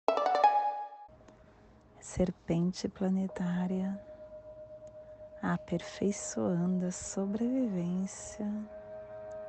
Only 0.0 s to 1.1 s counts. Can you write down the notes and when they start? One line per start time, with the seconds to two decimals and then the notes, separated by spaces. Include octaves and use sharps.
0.08 E5
0.17 D5
0.26 F#5
0.35 D5
0.44 G#5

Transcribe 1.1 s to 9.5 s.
serpente planetária, aperfeiçoando a sobrevivência